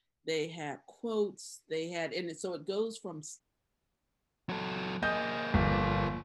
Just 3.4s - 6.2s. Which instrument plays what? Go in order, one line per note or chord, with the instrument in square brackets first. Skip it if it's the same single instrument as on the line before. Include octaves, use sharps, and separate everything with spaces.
[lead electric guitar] F#3 A4
[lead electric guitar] A#3 G#4 [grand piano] D#5 G6
[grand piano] G1 [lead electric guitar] F3 A#3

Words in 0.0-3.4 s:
they had quotes they had and so it goes from